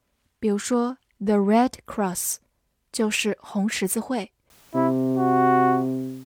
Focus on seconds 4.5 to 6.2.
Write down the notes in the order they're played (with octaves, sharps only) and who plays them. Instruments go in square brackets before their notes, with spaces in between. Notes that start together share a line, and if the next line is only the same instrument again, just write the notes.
[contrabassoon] C3 [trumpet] E4
[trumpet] F#4